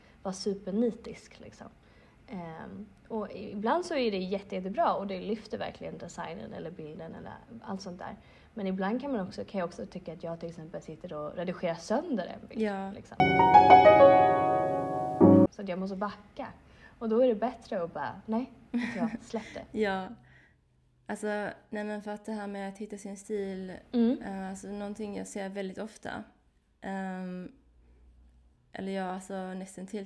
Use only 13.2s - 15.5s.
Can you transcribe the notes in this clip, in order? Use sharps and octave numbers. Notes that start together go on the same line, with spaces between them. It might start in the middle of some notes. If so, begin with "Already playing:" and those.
Already playing: D#2 C#3 F#3 F#5
A#5
G#5
F#5
D#5
C#5
G#2 F#3 C#4